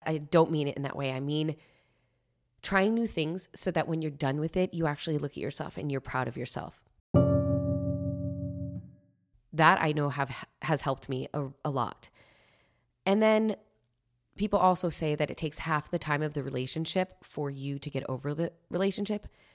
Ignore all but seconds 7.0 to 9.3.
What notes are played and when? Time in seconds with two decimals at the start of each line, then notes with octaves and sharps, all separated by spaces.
7.14 F2 G#2 C3 F3 C#4 D5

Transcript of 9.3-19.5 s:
That I know have has helped me a, a lot. And then people also say that it takes half the time of the relationship for you to get over the relationship.